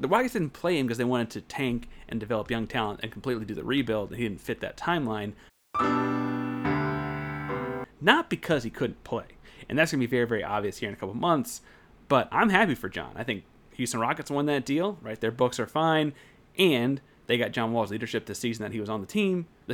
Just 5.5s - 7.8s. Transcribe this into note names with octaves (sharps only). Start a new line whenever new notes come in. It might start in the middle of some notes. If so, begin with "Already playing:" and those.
D6
B2 G3 D4 E6
D2 D3 G3
C3 G3 B3 C6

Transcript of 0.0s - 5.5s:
The Rockets didn't play him because they wanted to tank and develop young talent and completely do the rebuild. And he didn't fit that timeline,